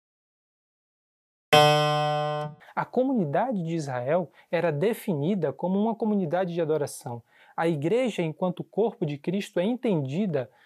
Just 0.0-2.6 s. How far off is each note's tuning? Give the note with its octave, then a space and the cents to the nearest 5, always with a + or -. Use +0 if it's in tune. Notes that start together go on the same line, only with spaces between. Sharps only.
D3 +30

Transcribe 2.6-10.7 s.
A comunidade de Israel era definida como uma comunidade de adoração. A igreja, enquanto corpo de Cristo, é entendida